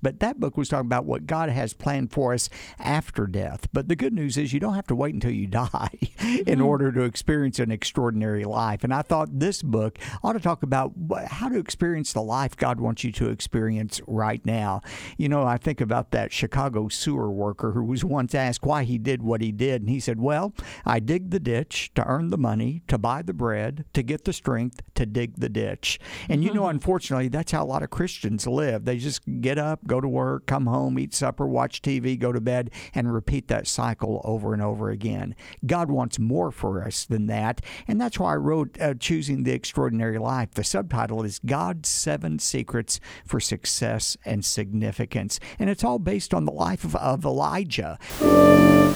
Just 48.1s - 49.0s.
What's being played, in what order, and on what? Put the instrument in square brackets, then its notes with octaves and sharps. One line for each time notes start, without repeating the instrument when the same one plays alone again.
[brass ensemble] F#1 C#3 D4 D5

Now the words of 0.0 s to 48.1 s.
But that book was talking about what God has planned for us after death. But the good news is you don't have to wait until you die mm-hmm. in order to experience an extraordinary life. And I thought this book ought to talk about how to experience the life God wants you to experience right now. You know, I think about that Chicago sewer worker who was once asked why he did what he did and he said, Well, I dig the ditch to earn the money, to buy the bread, to get the strength to dig the ditch. And you know, mm-hmm. unfortunately, that's how a lot of Christians live. They just get up, go to work, come home, eat supper, watch TV, go to bed, and repeat that cycle over and over again. God wants more for us than that. And that's why I wrote uh, Choosing the Extraordinary Life. The subtitle is God's Seven Secrets for Success and Significance. And it's all based on the life of, of Elijah.